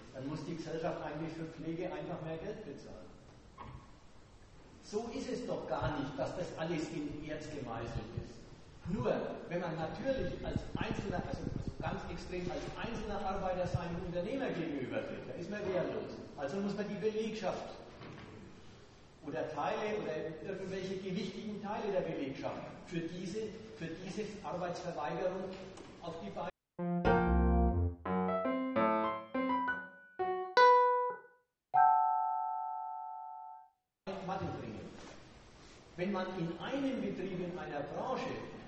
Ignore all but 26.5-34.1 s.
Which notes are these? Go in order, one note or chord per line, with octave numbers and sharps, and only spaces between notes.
F3
F#1 F3 A#3 G5
C2
F2
F#2
E5
C4
A2
C6
C4
B5
F#6
F#4
B4
F#5 G5 A5 E6 G6